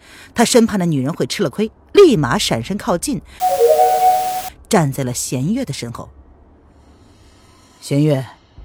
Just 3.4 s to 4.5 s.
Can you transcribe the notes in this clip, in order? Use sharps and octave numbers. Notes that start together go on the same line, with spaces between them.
F#5
C#5
A#4
D#5
F#5